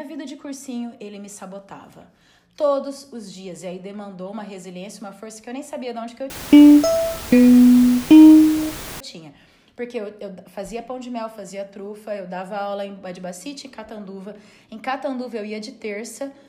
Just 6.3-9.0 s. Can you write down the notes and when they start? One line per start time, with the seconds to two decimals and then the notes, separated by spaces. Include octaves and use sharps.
6.53 D4
6.84 E5
7.32 B3
8.11 D#4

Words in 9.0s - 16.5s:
tinha. Porque eu, eu fazia pão de mel, fazia trufa, eu dava aula em Badibacite e Catanduva. Em Catanduva eu ia de terça,